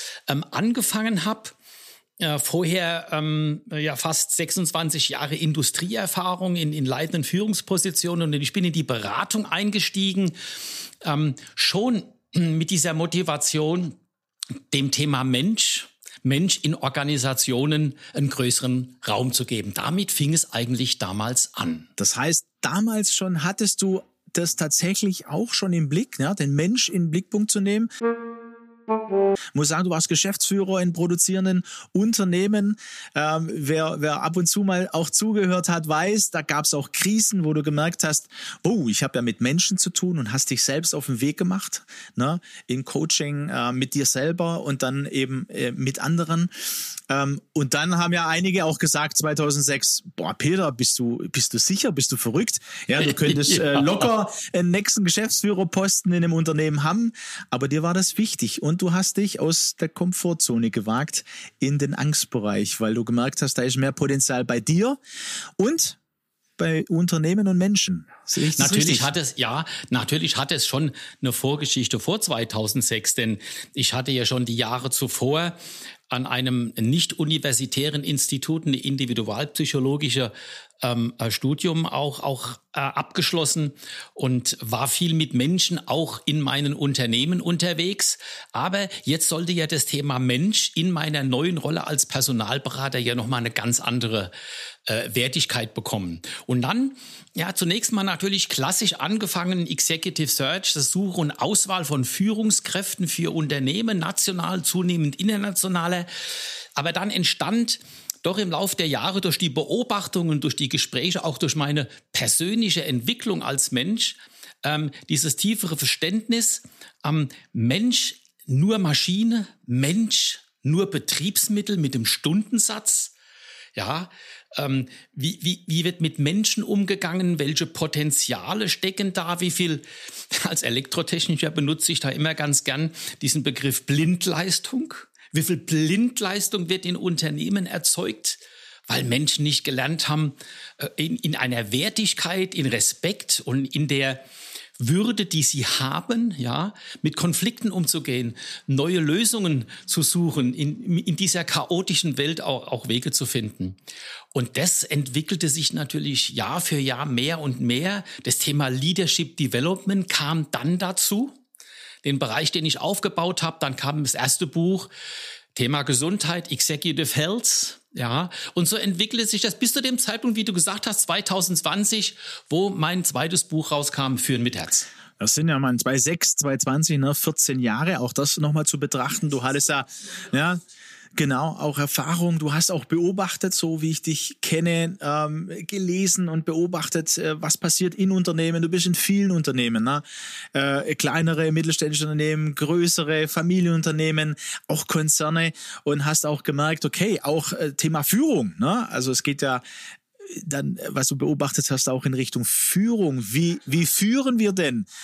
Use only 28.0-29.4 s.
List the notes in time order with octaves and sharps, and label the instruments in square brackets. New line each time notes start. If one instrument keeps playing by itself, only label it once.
[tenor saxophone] A#3
A3
G3